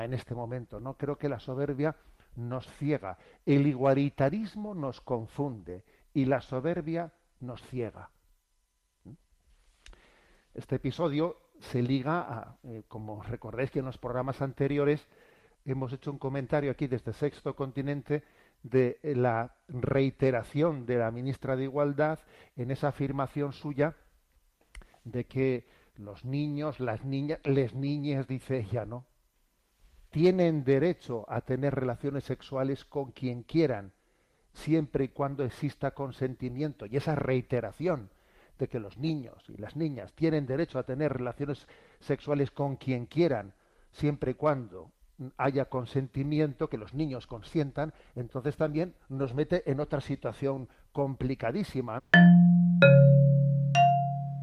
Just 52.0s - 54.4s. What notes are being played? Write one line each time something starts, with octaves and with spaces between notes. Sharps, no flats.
F3
C#3
F5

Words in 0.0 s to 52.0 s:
en este momento. ¿no? Creo que la soberbia nos ciega. El igualitarismo nos confunde y la soberbia nos ciega. Este episodio se liga a, eh, como recordáis que en los programas anteriores hemos hecho un comentario aquí desde Sexto Continente de la reiteración de la ministra de Igualdad en esa afirmación suya de que los niños, las niñas, les niñas, dice ella, ¿no? Tienen derecho a tener relaciones sexuales con quien quieran, siempre y cuando exista consentimiento. Y esa reiteración de que los niños y las niñas tienen derecho a tener relaciones sexuales con quien quieran, siempre y cuando haya consentimiento, que los niños consientan, entonces también nos mete en otra situación complicadísima,